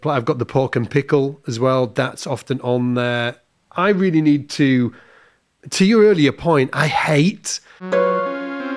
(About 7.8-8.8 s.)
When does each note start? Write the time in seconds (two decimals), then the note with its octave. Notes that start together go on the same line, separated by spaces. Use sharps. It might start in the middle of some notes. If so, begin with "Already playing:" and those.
Already playing: F#3
7.92 F4 B4 C#5
8.26 C#4
8.60 C4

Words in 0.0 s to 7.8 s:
I've got the pork and pickle as well. That's often on there. I really need to to your earlier point, I hate